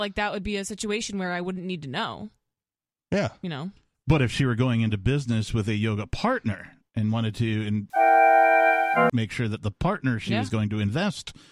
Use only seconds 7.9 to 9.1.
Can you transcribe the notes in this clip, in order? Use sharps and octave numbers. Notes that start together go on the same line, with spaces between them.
E4 A#4 F#5 G5
B2 E3 A#3 C4 F5 C6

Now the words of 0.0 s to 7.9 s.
Like that would be a situation where I wouldn't need to know. Yeah. You know. But if she were going into business with a yoga partner and wanted to and